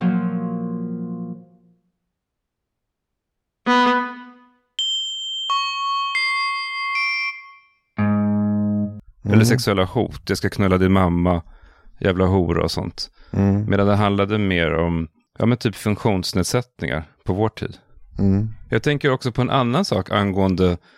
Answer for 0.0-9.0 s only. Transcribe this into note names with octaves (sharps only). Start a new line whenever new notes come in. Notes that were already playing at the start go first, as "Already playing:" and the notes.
A#2 F3 F#3 F4 F#4
B3
G7
C#6
C7
D7
G#2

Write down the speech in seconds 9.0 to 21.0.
Mm. Eller sexuella hot. Jag ska knulla din mamma, jävla hora och sånt. Mm. Medan det handlade mer om, ja men typ funktionsnedsättningar på vår tid. Mm. Jag tänker också på en annan sak angående